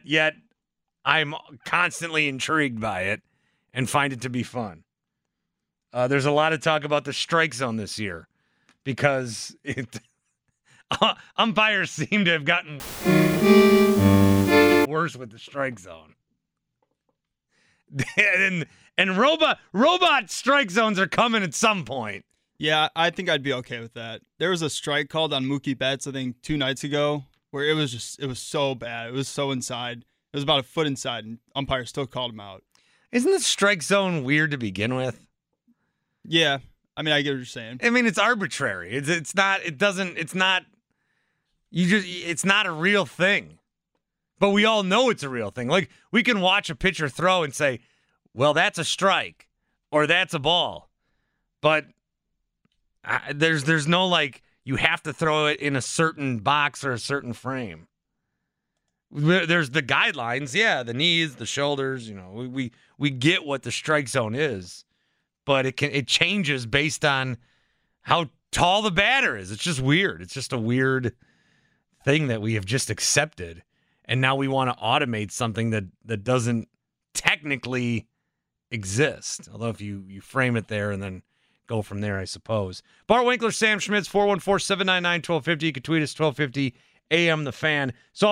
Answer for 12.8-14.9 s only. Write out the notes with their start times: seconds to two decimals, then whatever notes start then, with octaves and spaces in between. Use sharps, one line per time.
13.02 D#3 F#3 F4
13.40 G#3 A3 G4
13.97 G2
14.50 D4 F4 A4